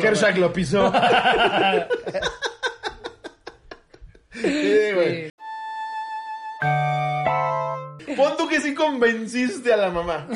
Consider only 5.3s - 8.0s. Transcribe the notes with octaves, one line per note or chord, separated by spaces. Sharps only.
A5
D3 D#5 F#5 D6 G6
C5 E5 A5 B5 E6